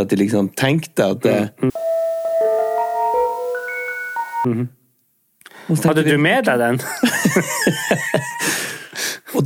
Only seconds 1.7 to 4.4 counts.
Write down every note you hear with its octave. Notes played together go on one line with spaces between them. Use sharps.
E5
E5
A4
F5
A#5
B4
F#6
C#7
F#6
A#5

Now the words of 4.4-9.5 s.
Mm tenkte Hadde du med deg den? Og